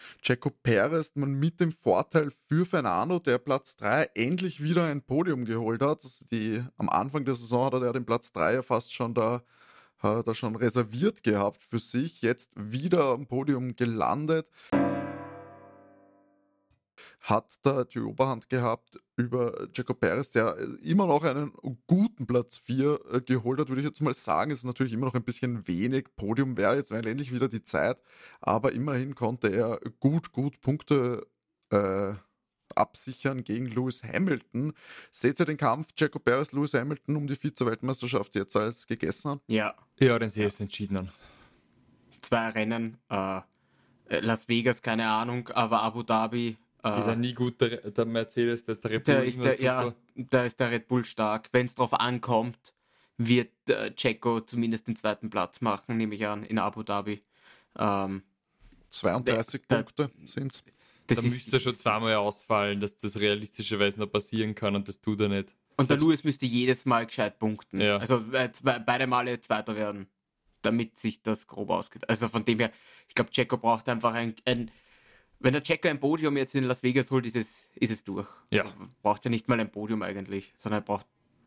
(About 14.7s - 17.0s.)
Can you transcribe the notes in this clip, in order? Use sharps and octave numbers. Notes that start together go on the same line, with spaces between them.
G2 C#3 B3 C#4 D4 E4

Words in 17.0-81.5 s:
hat da die Oberhand gehabt über Jacob Perez, der immer noch einen guten Platz 4 äh, geholt hat, würde ich jetzt mal sagen. Es ist natürlich immer noch ein bisschen wenig. Podium wäre jetzt wäre endlich wieder die Zeit, aber immerhin konnte er gut, gut Punkte äh, absichern gegen Lewis Hamilton. Seht ihr den Kampf Jacob Perez, Lewis Hamilton um die Vize-Weltmeisterschaft jetzt als gegessen an? Ja. Ja, den sehe ich ja. entschieden an zwei Rennen, äh, Las Vegas, keine Ahnung, aber Abu Dhabi Äh, ist ja nie gut, der, der Mercedes, der ist der Red Bull. Der ist der, ja, da ist der Red Bull stark. Wenn es drauf ankommt, wird äh, Checo zumindest den zweiten Platz machen, nehme ich an, in Abu Dhabi. Ähm, 32 der, Punkte sind es. Da müsste schon zweimal ausfallen, dass das realistischerweise noch passieren kann und das tut er nicht. Und der Lewis müsste jedes Mal gescheit punkten. Ja. Also äh, beide Male Zweiter werden, damit sich das grob ausgeht. Also von dem her, ich glaube, Checo braucht einfach ein, ein wenn der Checker ein Podium jetzt in Las Vegas holt, ist es, ist es durch. Ja. Er braucht ja nicht mal ein Podium eigentlich, sondern er braucht.